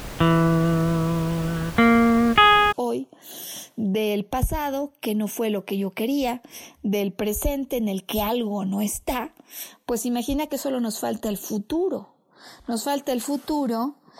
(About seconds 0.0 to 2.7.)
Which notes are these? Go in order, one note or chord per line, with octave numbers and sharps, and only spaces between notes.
E3
A#3
G#4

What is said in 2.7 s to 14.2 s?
hoy, del pasado, que no fue lo que yo quería, del presente en el que algo no está, pues imagina que solo nos falta el futuro. Nos falta el futuro